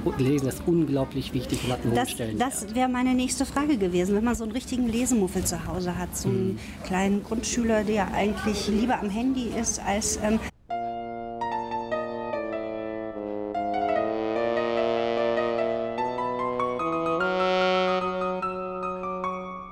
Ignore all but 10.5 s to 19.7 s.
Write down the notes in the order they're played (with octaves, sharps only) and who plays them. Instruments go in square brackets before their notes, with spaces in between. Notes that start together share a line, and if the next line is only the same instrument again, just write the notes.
[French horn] A#2 [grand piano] F5
[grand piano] A#5
A5
A5
D#5
[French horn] A2 [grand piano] D5
[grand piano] E5
[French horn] G#2
[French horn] G#2 [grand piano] F5
[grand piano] F#5
F5
E5
[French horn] A2 [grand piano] D#5
[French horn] A#2 [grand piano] D5
[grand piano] D#5
E5
E5
D5
D#5
E5
[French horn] B2 [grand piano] A5
[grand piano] B5
C6
C#6
[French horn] E3 [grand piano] D#6
[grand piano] D#6
D#6
[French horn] F#3 [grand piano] F6
[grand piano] E6
F6
E6
D#6
[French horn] F#3 [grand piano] D#6
[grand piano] D#6
[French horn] F#3 [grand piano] E6
[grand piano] D#6
D6
C#6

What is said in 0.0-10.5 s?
Lesen ist unglaublich wichtig und hat einen Das, das wäre meine nächste Frage gewesen. Wenn man so einen richtigen Lesemuffel zu Hause hat, so einen kleinen Grundschüler, der eigentlich lieber am Handy ist, als ähm,